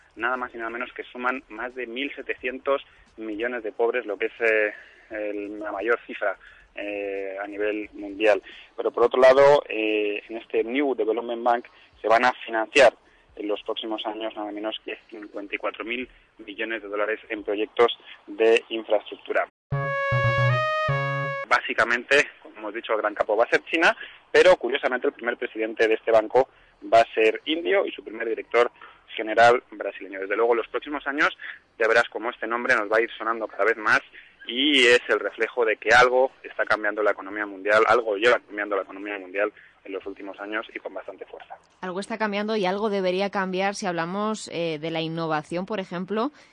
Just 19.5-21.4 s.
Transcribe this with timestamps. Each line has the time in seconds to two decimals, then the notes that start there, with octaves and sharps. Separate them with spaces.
19.72 C#3 C#5
20.12 B2
20.24 A#2
20.38 B2
20.50 D#5
20.89 C#3 C#5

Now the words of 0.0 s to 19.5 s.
nada más y nada menos que suman más de 1.700 millones de pobres, lo que es el, la mayor cifra eh, a nivel mundial. Pero por otro lado, eh, en este New Development Bank se van a financiar en los próximos años nada menos que 54.000 millones de dólares en proyectos de infraestructura.